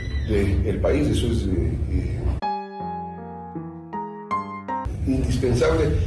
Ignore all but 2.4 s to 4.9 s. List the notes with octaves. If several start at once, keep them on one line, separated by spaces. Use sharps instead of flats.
G3 G#5
F2
A#3
E3
G#3 A#5
G2 C6
C4 A#5